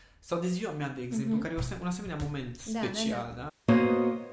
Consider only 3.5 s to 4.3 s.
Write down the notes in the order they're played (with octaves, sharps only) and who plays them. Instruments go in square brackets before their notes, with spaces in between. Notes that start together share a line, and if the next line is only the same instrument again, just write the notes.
[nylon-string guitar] A#3 B3 F#4 C5 C#5 D#5